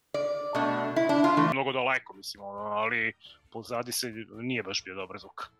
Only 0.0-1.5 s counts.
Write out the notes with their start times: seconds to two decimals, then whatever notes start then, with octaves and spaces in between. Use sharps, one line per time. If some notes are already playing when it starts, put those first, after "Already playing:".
0.14 D5
0.55 B2 A3 D4
0.96 E4
1.09 D4
1.24 F4
1.37 E3 A3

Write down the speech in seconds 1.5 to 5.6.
mnogo daleko, mislim, ono, ali pozadi se nije baš bio dobar zvuk.